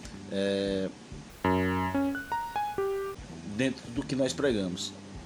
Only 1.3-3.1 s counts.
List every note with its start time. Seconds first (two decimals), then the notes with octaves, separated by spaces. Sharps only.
1.44 F#2
1.94 C#4
2.15 F#6
2.32 A#5
2.56 G#5
2.78 G4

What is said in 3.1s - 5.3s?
dentro do que nós pregamos.